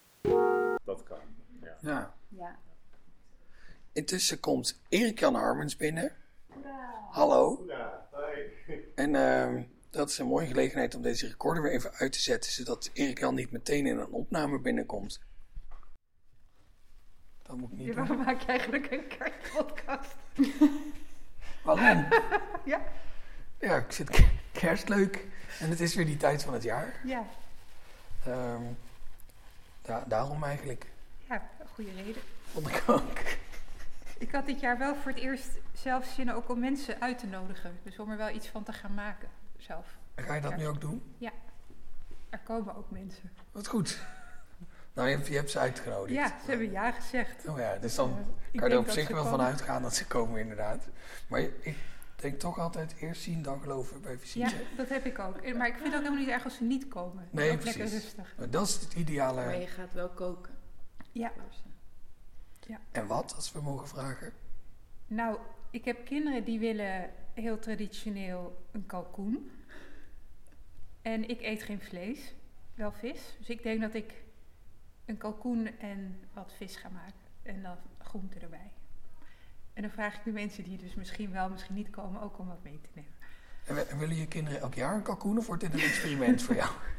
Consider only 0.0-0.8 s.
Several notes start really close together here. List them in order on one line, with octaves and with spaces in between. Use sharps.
G#4 F#4 A#4